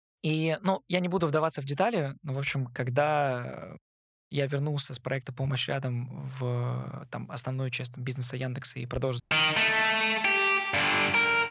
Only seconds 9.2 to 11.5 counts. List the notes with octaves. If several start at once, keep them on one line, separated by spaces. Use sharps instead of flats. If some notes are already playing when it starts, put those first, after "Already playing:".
D#3
A3
G4
G2 D3
A#4